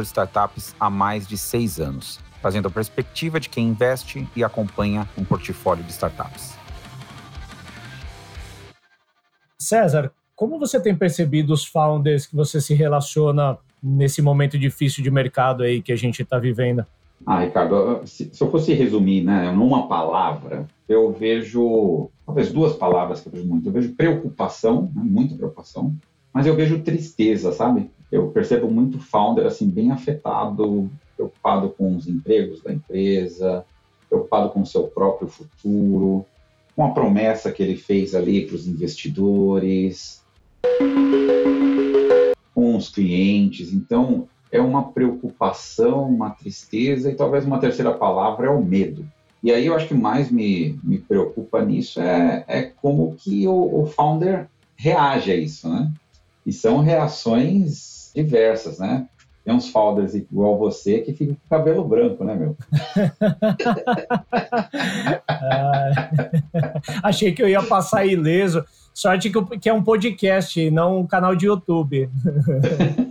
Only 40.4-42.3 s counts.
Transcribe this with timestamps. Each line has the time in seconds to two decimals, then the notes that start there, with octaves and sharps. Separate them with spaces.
40.64 B4
40.80 C#4
40.96 C#4
41.13 G#4
41.29 B4
41.46 C#4
41.61 C#4
41.78 G#4
41.94 G#4
42.10 B4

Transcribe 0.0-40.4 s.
de startups há mais de seis anos, trazendo a perspectiva de quem investe e acompanha um portfólio de startups. César, como você tem percebido os founders que você se relaciona nesse momento difícil de mercado aí que a gente está vivendo? Ah, Ricardo, se, se, eu fosse resumir, né, numa palavra, eu vejo talvez duas palavras que eu vejo muito. Eu vejo preocupação, né, muita preocupação, mas eu vejo tristeza, sabe? Eu percebo muito founder assim bem afetado, preocupado com os empregos da empresa, preocupado com o seu próprio futuro, com a promessa que ele fez ali para os investidores,